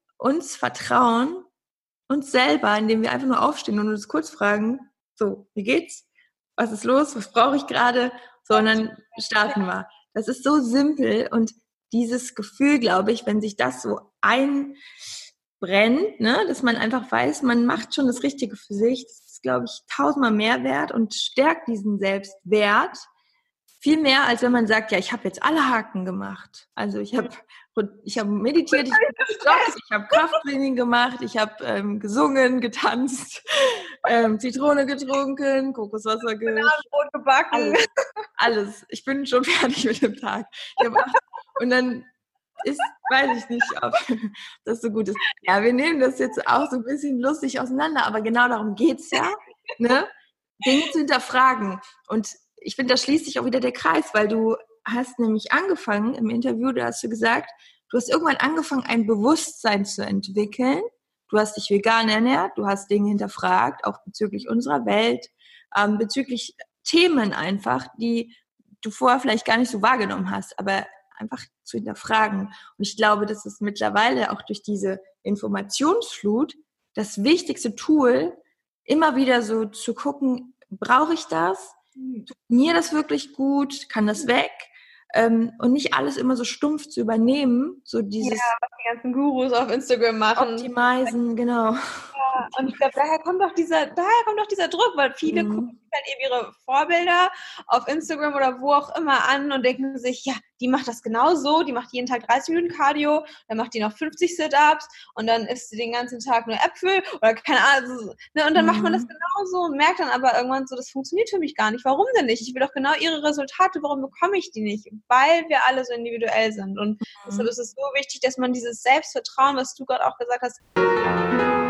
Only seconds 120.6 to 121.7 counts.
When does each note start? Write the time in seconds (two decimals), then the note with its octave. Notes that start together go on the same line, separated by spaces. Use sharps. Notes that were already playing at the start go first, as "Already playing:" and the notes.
120.76 F#3 A#4
120.96 A4
121.04 F2
121.17 A4
121.31 B3
121.39 G#4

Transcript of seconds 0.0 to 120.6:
uns vertrauen, uns selber, indem wir einfach nur aufstehen und uns kurz fragen, so, wie geht's? Was ist los? Was brauche ich gerade? Sondern starten wir. Das ist so simpel und dieses Gefühl, glaube ich, wenn sich das so einbrennt, ne, dass man einfach weiß, man macht schon das Richtige für sich, glaube ich, tausendmal mehr wert und stärkt diesen Selbstwert viel mehr, als wenn man sagt, ja, ich habe jetzt alle Haken gemacht. Also ich habe ich habe meditiert, ich habe gejoggt, ich habe Krafttraining gemacht, ich habe ähm, gesungen, getanzt, ähm, Zitrone getrunken, Kokoswasser ge gebacken. Alles, alles. Ich bin schon fertig mit dem Tag. und dann ist, weiß ich nicht, ob das so gut ist. Ja, wir nehmen das jetzt auch so ein bisschen lustig auseinander, aber genau darum geht's ja, ne? Dinge zu hinterfragen. Und ich finde, da schließt sich auch wieder der Kreis, weil du hast nämlich angefangen im Interview, da hast du gesagt, du hast irgendwann angefangen, ein Bewusstsein zu entwickeln. Du hast dich vegan ernährt, du hast Dinge hinterfragt, auch bezüglich unserer Welt, ähm, bezüglich Themen einfach, die du vorher vielleicht gar nicht so wahrgenommen hast, aber einfach zu hinterfragen. Und ich glaube, das ist mittlerweile auch durch diese Informationsflut das wichtigste Tool, immer wieder so zu gucken, brauche ich das? Hm. Tut mir das wirklich gut? Kann das weg? Ähm, und nicht alles immer so stumpf zu übernehmen, so dieses. Ja, was die ganzen Gurus auf Instagram machen. Optimizen, genau. Ja, und ich glaube, daher kommt doch dieser, daher kommt doch dieser Druck, weil viele mhm. gucken halt eben ihre Vorbilder auf Instagram oder wo auch immer an und denken sich, ja, die macht das genauso, die macht jeden Tag 30 Minuten Cardio, dann macht die noch 50 Sit-Ups und dann isst sie den ganzen Tag nur Äpfel oder keine Ahnung. Ne, und dann mhm. macht man das mhm. genauso und merkt dann aber irgendwann so, das funktioniert für mich gar nicht. Warum denn nicht? Ich will doch genau ihre Resultate, warum bekomme ich die nicht? Weil wir alle so individuell sind. Und mhm. deshalb ist es so wichtig, dass man dieses Selbstvertrauen, was du gerade auch gesagt hast,